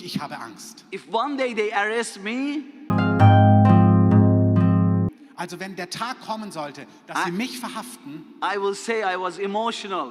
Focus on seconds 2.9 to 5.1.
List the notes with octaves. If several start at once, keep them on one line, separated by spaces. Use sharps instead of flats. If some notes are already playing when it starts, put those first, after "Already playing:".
Already playing: G#2 F3 C4 G#4
F5
G#2 G5
F3 C4
G#2
F3 C4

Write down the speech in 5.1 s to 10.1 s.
Also wenn der Tag kommen sollte, dass Ah. sie mich verhaften, I will say I was emotional.